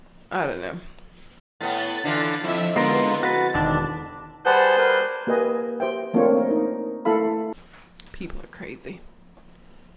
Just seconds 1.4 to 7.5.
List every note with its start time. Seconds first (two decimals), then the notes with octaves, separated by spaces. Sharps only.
1.61 A2 B3 A6
2.04 D3 E3 F4
2.44 F2 F3 E4 E5
2.76 D3 G#3 B3 F4 A#4
3.23 F#4 B4 A6
3.54 E1 D3 D#3 D4 A5
4.45 G3 G#4 B4 C5 F#5 A5
4.78 A#4 B4
5.27 A#3 G4 B4 D#5 G#5
5.80 G4 C5 E5 G5
6.13 A3 A#3 C4 D4 F4 C#5
6.37 A#4
6.51 D#4
7.05 A3 E4 A4 F5 B5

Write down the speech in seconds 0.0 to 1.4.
I don't know.